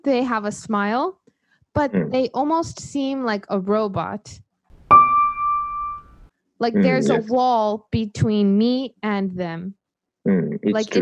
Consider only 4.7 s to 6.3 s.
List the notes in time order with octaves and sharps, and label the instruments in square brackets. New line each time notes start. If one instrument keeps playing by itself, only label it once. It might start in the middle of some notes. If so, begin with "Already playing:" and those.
[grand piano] D6